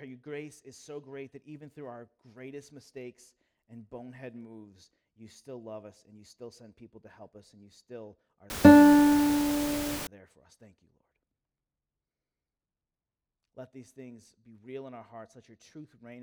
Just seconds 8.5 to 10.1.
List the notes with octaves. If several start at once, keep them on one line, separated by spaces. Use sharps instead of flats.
D4